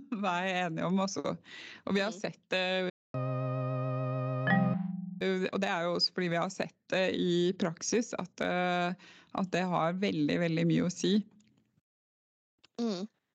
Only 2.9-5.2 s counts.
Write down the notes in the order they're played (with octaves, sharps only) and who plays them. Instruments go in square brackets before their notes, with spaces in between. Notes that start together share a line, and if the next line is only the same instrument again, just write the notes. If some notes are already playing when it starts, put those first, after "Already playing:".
[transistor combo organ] C3 D#5
[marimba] F3 G3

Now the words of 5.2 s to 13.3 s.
og det er jo også fordi vi har sett det i praksis, at, eh, at det har veldig, veldig mye å si. Mm.